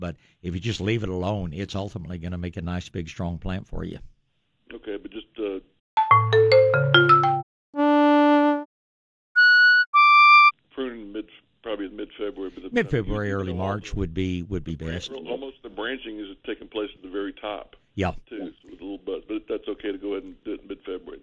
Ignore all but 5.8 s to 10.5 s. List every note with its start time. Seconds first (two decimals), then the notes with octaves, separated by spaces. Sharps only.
5.97 A5
6.11 A2
6.33 A4
6.52 C5
6.74 C#3
6.94 F4
7.09 E6
7.23 G5
7.77 D4
9.36 F#6
9.94 D6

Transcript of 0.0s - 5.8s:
But if you just leave it alone, it's ultimately going to make a nice, big, strong plant for you. Okay, but just uh,